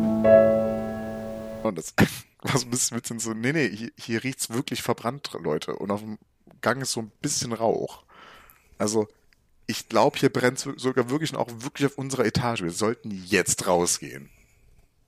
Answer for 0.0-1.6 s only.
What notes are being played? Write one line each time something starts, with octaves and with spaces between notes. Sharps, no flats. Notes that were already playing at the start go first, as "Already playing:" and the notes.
Already playing: A2 E3 A3
C#5 E5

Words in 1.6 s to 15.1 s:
Und das war so ein bisschen, bisschen so, nee, nee, hier, hier riecht's wirklich verbrannt, Leute. Und auf dem Gang ist so ein bisschen Rauch. Also, ich glaube, hier brennt sogar wirklich auch wirklich auf unserer Etage. Wir sollten jetzt rausgehen.